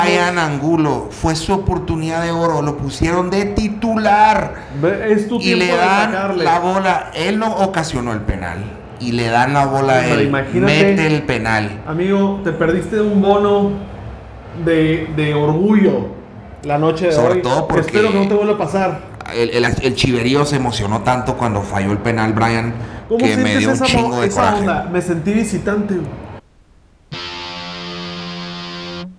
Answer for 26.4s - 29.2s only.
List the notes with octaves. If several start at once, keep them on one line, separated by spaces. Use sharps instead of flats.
F3 A4